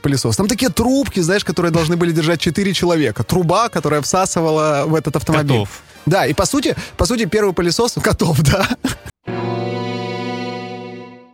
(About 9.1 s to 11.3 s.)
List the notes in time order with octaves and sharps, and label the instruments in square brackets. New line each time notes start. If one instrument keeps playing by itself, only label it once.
[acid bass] A#2 [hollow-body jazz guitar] F#3 F4 [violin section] B3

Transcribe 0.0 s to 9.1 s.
пылесос? Там такие трубки, знаешь, которые должны были держать 4 человека. Труба, которая всасывала в этот автомобиль. Котов. Да, и по сути, по сути, первый пылесос котов, да.